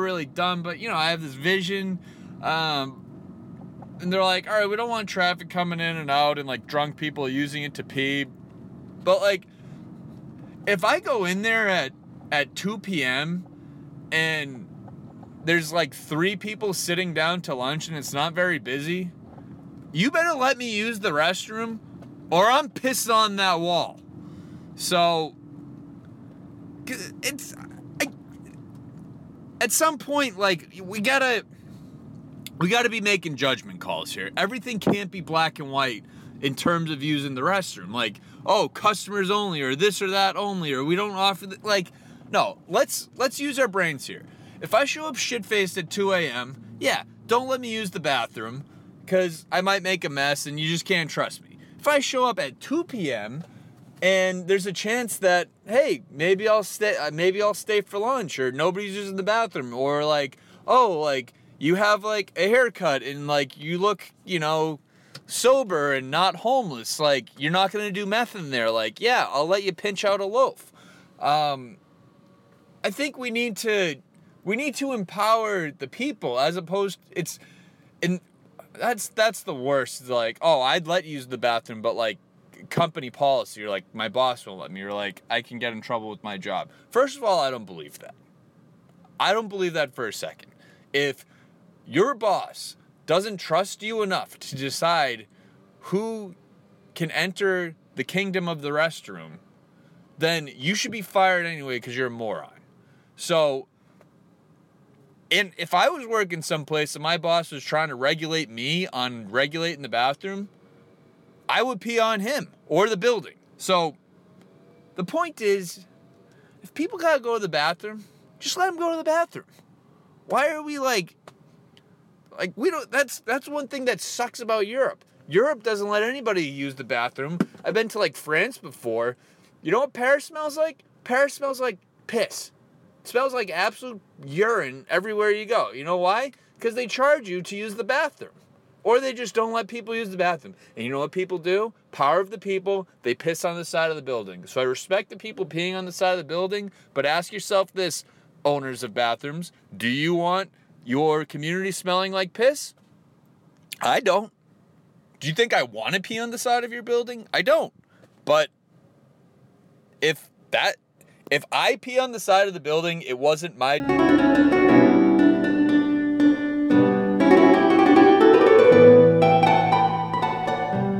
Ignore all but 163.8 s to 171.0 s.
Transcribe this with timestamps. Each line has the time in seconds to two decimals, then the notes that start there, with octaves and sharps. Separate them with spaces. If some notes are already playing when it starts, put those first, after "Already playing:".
Already playing: C#2 C#4
163.89 F#4
163.99 E4
164.09 D4
164.18 C#4
164.35 D4
164.52 D4 F#4
164.68 B2 G3 B3 C#4 E4
165.19 D4
165.44 D4
165.69 D4
166.20 D4
166.70 B2 G3 B3 D4
167.20 C#4 E4
167.31 F#4
167.37 C#4 E4
167.54 E4 G4
167.70 F#4
167.79 G4
167.86 D4 F#4
167.96 E4 G4
168.21 F#4 A4
168.34 G4 B4
168.41 D5
168.46 A4 C#5
168.59 B4 D5
168.71 A2 E3 B3 B4 D5
169.22 E5 G5
169.43 G5
169.46 F#5 A5
169.72 G5 B5
170.14 B5
170.22 F#5 A5
170.47 D5 F#5
170.73 B2 G3